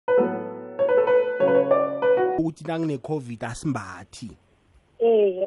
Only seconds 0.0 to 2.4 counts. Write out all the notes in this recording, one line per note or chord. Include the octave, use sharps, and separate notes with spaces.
B4
A2 F#3 B3 A4
C#5
B4
A4
B4
C#3 F#3 A3 C#5
B4
C#5
D5
B4
F#4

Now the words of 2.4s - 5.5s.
ukuthi nangine-covid asimbathi. Eh